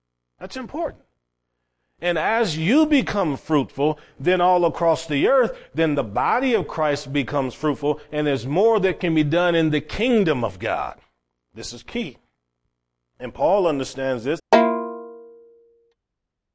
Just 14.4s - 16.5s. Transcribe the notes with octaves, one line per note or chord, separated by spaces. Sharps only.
A#3 E4 F4